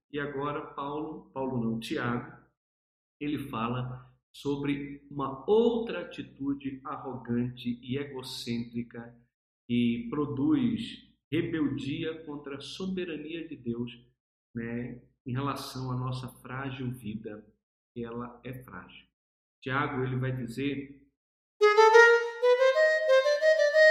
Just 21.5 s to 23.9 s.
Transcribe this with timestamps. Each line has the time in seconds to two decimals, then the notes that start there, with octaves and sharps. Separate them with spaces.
21.61 G#4
21.76 A4
21.93 A#4
22.42 B4
22.59 C5
22.75 D#5
23.08 C5
23.24 D5
23.41 D#5
23.57 D5
23.73 D#5